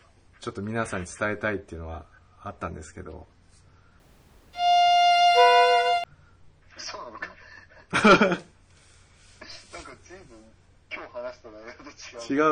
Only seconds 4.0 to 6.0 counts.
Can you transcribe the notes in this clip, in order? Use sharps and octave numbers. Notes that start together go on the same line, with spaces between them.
F5
B4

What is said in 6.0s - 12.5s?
そうなのか。なんか随分今日話した内容と違う。